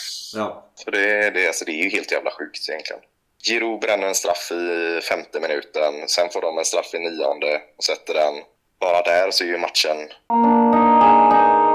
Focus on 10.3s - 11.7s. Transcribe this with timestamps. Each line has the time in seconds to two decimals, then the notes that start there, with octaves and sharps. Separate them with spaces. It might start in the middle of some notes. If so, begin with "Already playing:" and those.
Already playing: A#3
10.44 D4
10.73 D#4
11.01 G#4
11.31 D#4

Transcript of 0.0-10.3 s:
Ja. För det, det, alltså, det är ju helt jävla sjukt egentligen. Giroud bränner en straff i femte minuten. Sen får de en straff i nionde och sätter den. Bara där så är ju matchen...